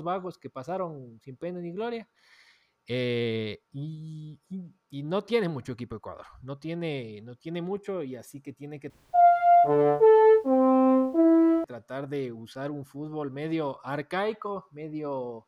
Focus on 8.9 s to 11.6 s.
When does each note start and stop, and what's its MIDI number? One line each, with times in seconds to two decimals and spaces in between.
9.15 9.60 77
9.66 9.94 50
10.01 10.34 69
10.46 11.08 60
11.15 11.60 64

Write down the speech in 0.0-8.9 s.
vagos que pasaron sin pena ni gloria. Eh, y, no tiene mucho equipo Ecuador, no tiene, no tiene mucho y así que tiene que